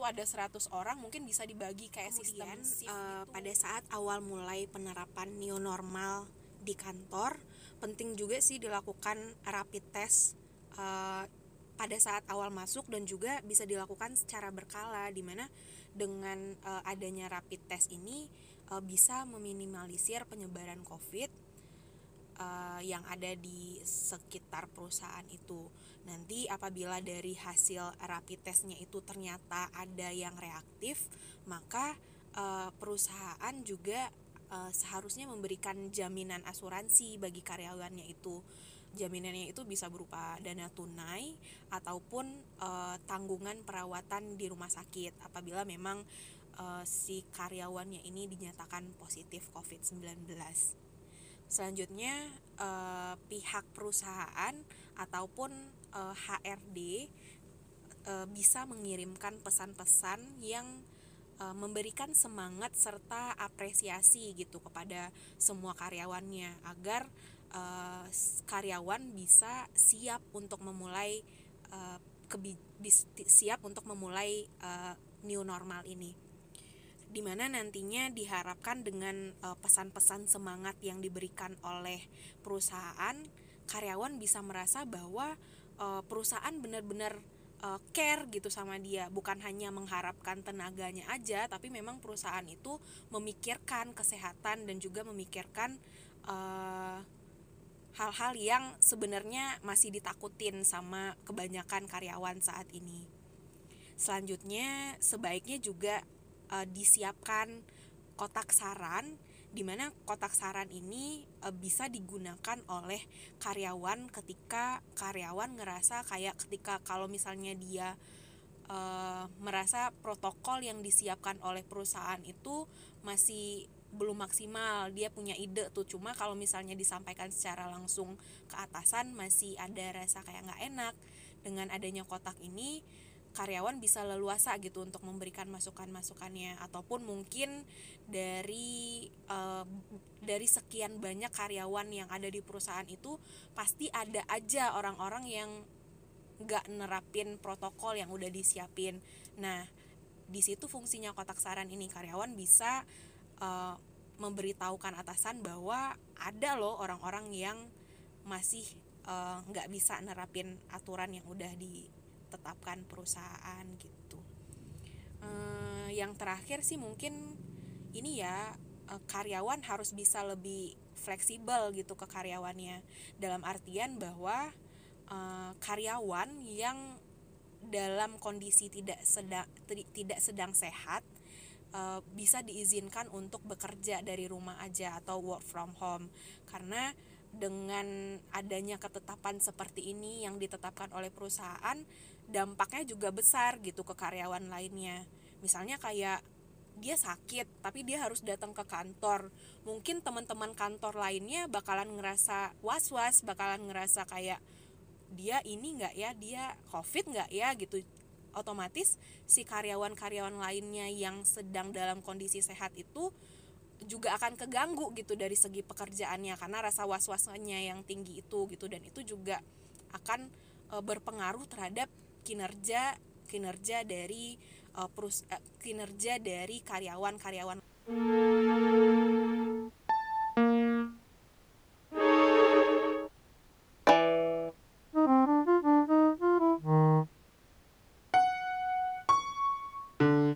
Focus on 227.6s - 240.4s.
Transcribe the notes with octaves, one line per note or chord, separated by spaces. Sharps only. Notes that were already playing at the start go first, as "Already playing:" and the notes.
A#3 A4
A5
A#3
D#4 G#4 A4 C#5
E3 D5
D#4
C4
D4
F4
D4
D#4
F4
E4
D#3
F#5
C#6
D3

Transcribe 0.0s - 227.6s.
ada 100 orang mungkin bisa dibagi kayak Kemudian, sistem uh, pada saat awal mulai penerapan new normal di kantor penting juga sih dilakukan rapid test uh, pada saat awal masuk dan juga bisa dilakukan secara berkala di mana dengan uh, adanya rapid test ini uh, bisa meminimalisir penyebaran COVID uh, yang ada di sekitar perusahaan itu. Nanti apabila dari hasil rapid testnya itu ternyata ada yang reaktif, maka uh, perusahaan juga uh, seharusnya memberikan jaminan asuransi bagi karyawannya itu jaminannya itu bisa berupa dana tunai ataupun uh, tanggungan perawatan di rumah sakit apabila memang uh, si karyawannya ini dinyatakan positif COVID-19. Selanjutnya uh, pihak perusahaan ataupun uh, HRD uh, bisa mengirimkan pesan-pesan yang memberikan semangat serta apresiasi gitu kepada semua karyawannya agar uh, karyawan bisa siap untuk memulai uh, siap untuk memulai uh, new normal ini di mana nantinya diharapkan dengan pesan-pesan uh, semangat yang diberikan oleh perusahaan karyawan bisa merasa bahwa uh, perusahaan benar-benar uh, care gitu sama dia bukan hanya mengharapkan tenaganya aja tapi memang perusahaan itu memikirkan kesehatan dan juga memikirkan uh, hal-hal yang sebenarnya masih ditakutin sama kebanyakan karyawan saat ini. Selanjutnya, sebaiknya juga uh, disiapkan kotak saran di mana kotak saran ini e, bisa digunakan oleh karyawan ketika karyawan ngerasa kayak ketika kalau misalnya dia e, merasa protokol yang disiapkan oleh perusahaan itu masih belum maksimal dia punya ide tuh. Cuma kalau misalnya disampaikan secara langsung ke atasan masih ada rasa kayak nggak enak dengan adanya kotak ini karyawan bisa leluasa gitu untuk memberikan masukan-masukannya. Ataupun mungkin dari uh, dari sekian banyak karyawan yang ada di perusahaan itu pasti ada aja orang-orang yang nggak nerapin protokol yang udah disiapin. Nah di situ fungsinya kotak saran ini. Karyawan bisa uh, memberitahukan atasan bahwa ada loh orang-orang yang masih eh, nggak uh, bisa nerapin aturan yang udah ditetapkan perusahaan gitu. Uh, yang terakhir sih mungkin ini ya uh, karyawan harus bisa lebih fleksibel gitu ke karyawannya dalam artian bahwa uh, karyawan yang dalam kondisi tidak sedang tidak sedang sehat uh, bisa diizinkan untuk bekerja dari rumah aja atau work from home karena dengan adanya ketetapan seperti ini yang ditetapkan oleh perusahaan dampaknya juga besar gitu ke karyawan lainnya. Misalnya kayak dia sakit tapi dia harus datang ke kantor. Mungkin teman-teman kantor lainnya bakalan ngerasa was-was bakalan ngerasa kayak dia ini nggak ya? Dia covid nggak ya? Gitu. Otomatis si karyawan-karyawan lainnya yang sedang dalam kondisi sehat itu juga akan keganggu gitu dari segi pekerjaannya karena rasa was-wasnya yang tinggi itu gitu. Dan itu juga akan e, berpengaruh terhadap kinerja kinerja dari e, perus e, kinerja dari karyawan-karyawan